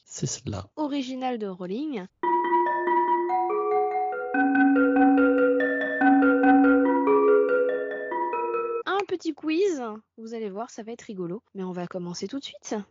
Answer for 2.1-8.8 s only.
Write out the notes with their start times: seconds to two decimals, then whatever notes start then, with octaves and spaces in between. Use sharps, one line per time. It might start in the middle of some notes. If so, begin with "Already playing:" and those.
2.23 F4
2.45 F4
2.66 D#5
2.87 F4
3.08 F4
3.29 F#5
3.50 G#4
3.71 F#5
3.91 F#5
4.12 B4
4.34 C#4
4.55 C#4
4.76 B4
4.96 C#4
5.18 B4
5.38 B4
5.60 D#5
5.81 D#5
6.01 C#4
6.22 B4
6.43 C#4
6.64 B4
6.85 F4
7.07 G#4
7.28 B4
7.49 B4
7.69 D#5
7.91 D#5
8.11 F4
8.33 A#4
8.54 A#4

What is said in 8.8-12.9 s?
Un petit quiz, vous allez voir, ça va être rigolo. Mais on va commencer tout de suite.